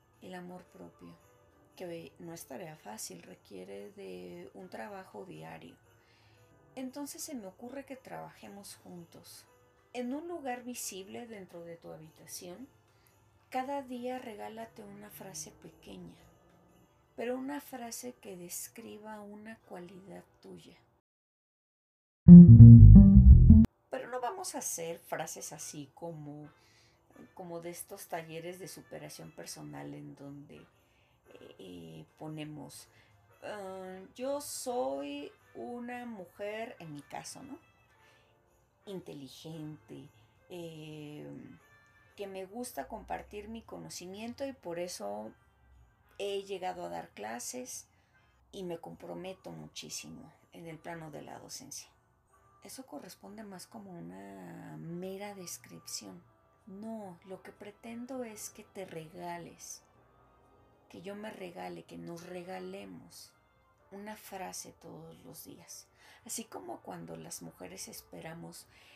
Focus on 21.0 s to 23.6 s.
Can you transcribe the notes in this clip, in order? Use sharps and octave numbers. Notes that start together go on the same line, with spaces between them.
F3
A#2
A#2
G#1
G3
B1
E1
A3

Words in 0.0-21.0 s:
el amor propio, que no es tarea fácil, requiere de un trabajo diario entonces se me ocurre que trabajemos juntos. En un lugar visible dentro de tu habitación, cada día regálate una frase pequeña, pero una frase que describa una cualidad tuya.